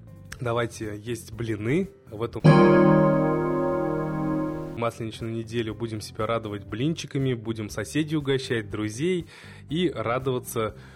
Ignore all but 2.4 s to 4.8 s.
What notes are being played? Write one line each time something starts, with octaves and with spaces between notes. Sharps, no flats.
D#3 G3 C4 D#4 F4 C#5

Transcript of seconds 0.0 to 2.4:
Давайте есть блины. В эту